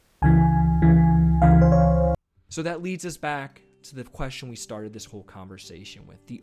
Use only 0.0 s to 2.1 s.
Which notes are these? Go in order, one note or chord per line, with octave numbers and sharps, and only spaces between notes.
C#2 C#3 E3 G#5
C#2 C#3 E3
C#2 C#3 E3 F5
C5
C#5